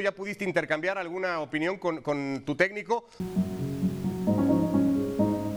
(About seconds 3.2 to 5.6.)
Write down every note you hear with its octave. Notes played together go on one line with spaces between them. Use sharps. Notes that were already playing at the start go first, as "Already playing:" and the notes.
Already playing: F#3
F#2
C#3
F#2
F#3
G#2 D#4
C#4
F3 D#4
G#2 C#4
G#3
G#2 D#4